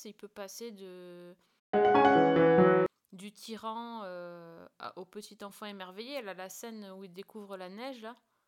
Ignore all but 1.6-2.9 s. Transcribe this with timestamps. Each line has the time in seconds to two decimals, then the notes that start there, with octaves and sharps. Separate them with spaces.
1.73 G#3 F#5
1.85 F#5
1.94 C#4 G#5
2.05 F#5
2.15 E3
2.36 E3
2.58 F#3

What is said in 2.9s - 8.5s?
du tyran euh, au petit enfant émerveillé. Là, la scène où il découvre la neige, là,